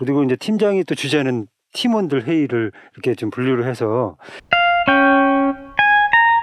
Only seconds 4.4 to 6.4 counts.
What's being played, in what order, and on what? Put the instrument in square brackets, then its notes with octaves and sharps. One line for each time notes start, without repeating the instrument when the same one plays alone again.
[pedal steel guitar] F5
C#4 G5
G#5
A#5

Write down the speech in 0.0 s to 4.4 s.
그리고 이제 팀장이 또 주재하는 팀원들 회의를 이렇게 좀 분류를 해서